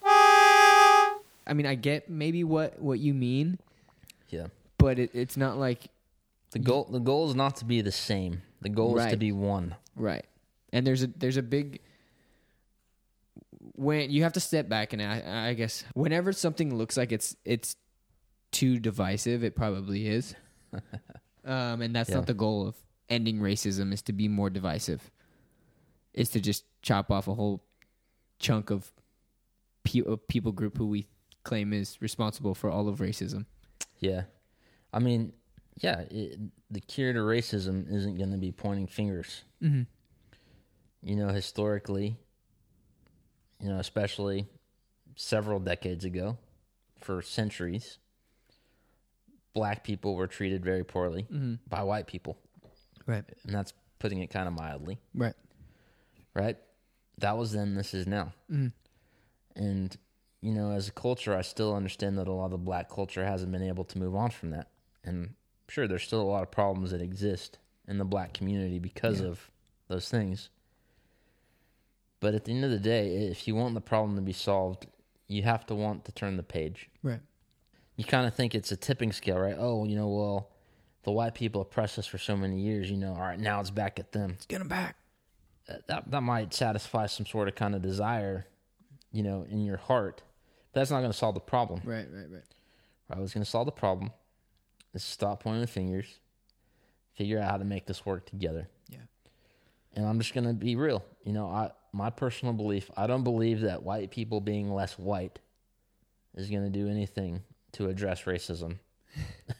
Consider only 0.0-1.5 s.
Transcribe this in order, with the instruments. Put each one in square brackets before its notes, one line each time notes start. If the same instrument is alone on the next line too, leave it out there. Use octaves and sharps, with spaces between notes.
[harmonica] G4 G#4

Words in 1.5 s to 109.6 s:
I mean, I get maybe what what you mean, Yeah. but it, it's not like The goal the goal is not to be the same. The goal is to be one. Right. And there's a there's a big when you have to step back and I, I guess whenever something looks like it's it's too divisive, it probably is. um, and that's Yeah. not the goal of ending racism is to be more divisive. Is to just chop off a whole chunk of pe- people group who we claim is responsible for all of racism. Yeah. I mean, yeah, it, the cure to racism isn't going to be pointing fingers. Mm-hmm. You know, historically, you know, especially several decades ago, for centuries, black people were treated very poorly Mm-hmm. by white people. Right. And that's putting it kind of mildly, Right. right? That was then, this is now. Mhm. And, you know, as a culture, I still understand that a lot of black culture hasn't been able to move on from that. And sure, there's still a lot of problems that exist in the black community because Yeah. of those things. But at the end of the day, if you want the problem to be solved, you have to want to turn the page. Right. You kind of think it's a tipping scale, right? Oh, you know, well, the white people oppressed us for so many years, you know, all right, now it's back at them Let's get them back. uh, that that might satisfy some sort of kind of desire, you know, in your heart. But that's not going to solve the problem. Right. Right. Right. Right? What's going to solve the problem is stop pointing the fingers, figure out how to make this work together. Yeah. And I'm just going to be real. You know, I my personal belief, I don't believe that white people being less white is going to do anything to address racism.